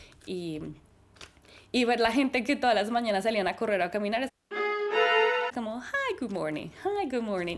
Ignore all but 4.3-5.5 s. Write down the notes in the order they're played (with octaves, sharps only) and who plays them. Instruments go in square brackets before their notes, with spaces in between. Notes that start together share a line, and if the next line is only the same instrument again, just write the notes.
[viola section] G#4
A4 B4 F5 A#5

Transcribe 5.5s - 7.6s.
como, hi, good morning, hi, good morning.